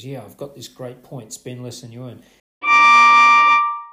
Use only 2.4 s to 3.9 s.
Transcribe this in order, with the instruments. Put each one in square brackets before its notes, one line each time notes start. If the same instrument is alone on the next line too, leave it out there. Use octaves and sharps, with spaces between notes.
[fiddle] A#5 D6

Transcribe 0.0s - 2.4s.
Yeah, I've got this great point, spend less than you earn.